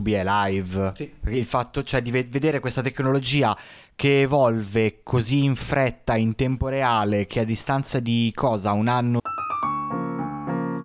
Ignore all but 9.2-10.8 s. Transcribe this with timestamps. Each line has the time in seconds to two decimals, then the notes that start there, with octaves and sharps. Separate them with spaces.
9.25 E6
9.38 D#6
9.50 D6
9.63 D2 C#6
9.90 C#3 F3 A#3
10.18 D2
10.47 C#3 F3 A#3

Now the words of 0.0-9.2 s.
be alive. Sì. Perché il fatto, cioè, di ve- vedere questa tecnologia che evolve così in fretta, in tempo reale, che a distanza di cosa, un anno